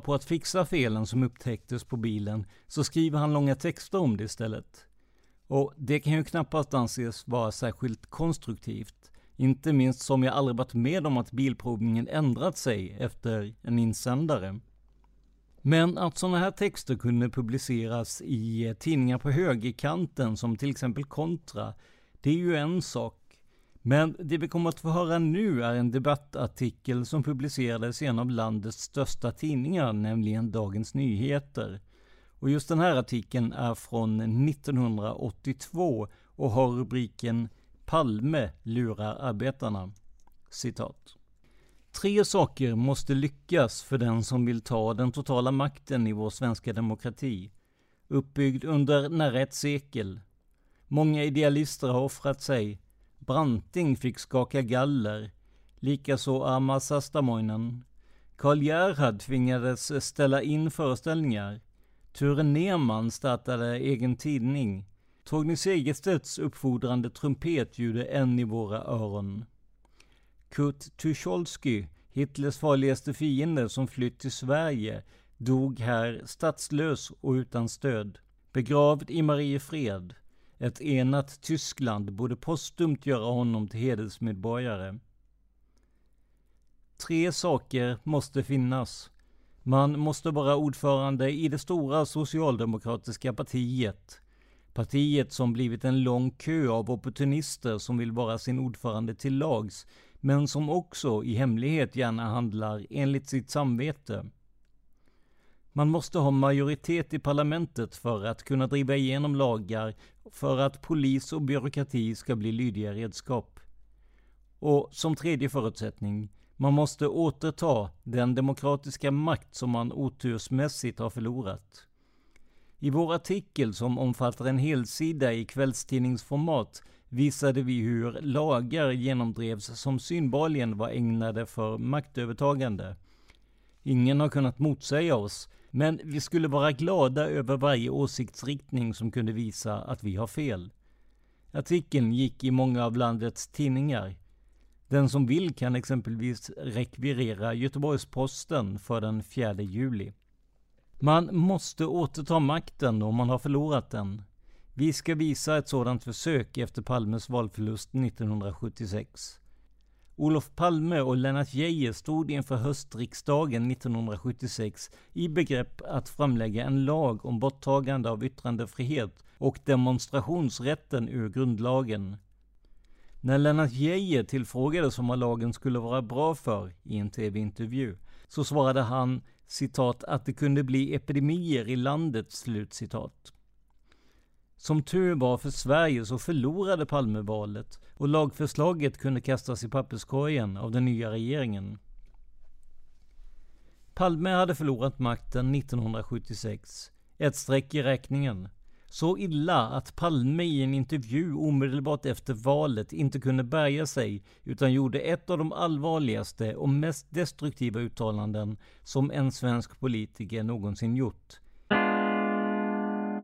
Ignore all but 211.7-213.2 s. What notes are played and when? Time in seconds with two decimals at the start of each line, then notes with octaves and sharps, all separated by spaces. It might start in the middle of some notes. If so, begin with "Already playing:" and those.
211.71 G#3 B3 D4 F4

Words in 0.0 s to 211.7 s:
på att fixa felen som upptäcktes på bilen, så skriver han långa texter om det istället. Och det kan ju knappast anses vara särskilt konstruktivt. Inte minst som jag aldrig varit med om att bilprovningen ändrat sig efter en insändare. Men att sådana här texter kunde publiceras i tidningar på högerkanten som till exempel Kontra, det är ju en sak. Men det vi kommer att få höra nu är en debattartikel som publicerades i en av landets största tidningar, nämligen Dagens Nyheter. Och just den här artikeln är från 1982 och har rubriken Palme lurar arbetarna. Citat. Tre saker måste lyckas för den som vill ta den totala makten i vår svenska demokrati. Uppbyggd under nära ett sekel. Många idealister har offrat sig. Branting fick skaka galler. Likaså Arma Sastamoinen. Karl Gerhard tvingades ställa in föreställningar. Ture Nerman startade egen tidning. Torgny Segerstedts uppfordrande trumpet ljuder än i våra öron. Kurt Tucholsky, Hitlers farligaste fiende som flytt till Sverige, dog här statslös och utan stöd. Begravd i Mariefred. Ett enat Tyskland borde postumt göra honom till hedersmedborgare. Tre saker måste finnas. Man måste vara ordförande i det stora socialdemokratiska partiet. Partiet som blivit en lång kö av opportunister som vill vara sin ordförande till lags, men som också i hemlighet gärna handlar enligt sitt samvete. Man måste ha majoritet i parlamentet för att kunna driva igenom lagar för att polis och byråkrati ska bli lydiga redskap. Och som tredje förutsättning, man måste återta den demokratiska makt som man otursmässigt har förlorat. I vår artikel som omfattar en helsida i kvällstidningsformat visade vi hur lagar genomdrevs som synbarligen var ägnade för maktövertagande. Ingen har kunnat motsäga oss, men vi skulle vara glada över varje åsiktsriktning som kunde visa att vi har fel. Artikeln gick i många av landets tidningar. Den som vill kan exempelvis rekvirera Göteborgs-Posten för den 4 juli. Man måste återta makten om man har förlorat den. Vi ska visa ett sådant försök efter Palmes valförlust 1976. Olof Palme och Lennart Geijer stod inför höstriksdagen 1976 i begrepp att framlägga en lag om borttagande av yttrandefrihet och demonstrationsrätten ur grundlagen. När Lennart Geijer tillfrågades om vad lagen skulle vara bra för i en tv-intervju så svarade han citat att det kunde bli epidemier i landet, slutcitat. Som tur var för Sverige så förlorade Palme valet och lagförslaget kunde kastas i papperskorgen av den nya regeringen. Palme hade förlorat makten 1976. Ett streck i räkningen. Så illa att Palme i en intervju omedelbart efter valet inte kunde bärga sig utan gjorde ett av de allvarligaste och mest destruktiva uttalanden som en svensk politiker någonsin gjort.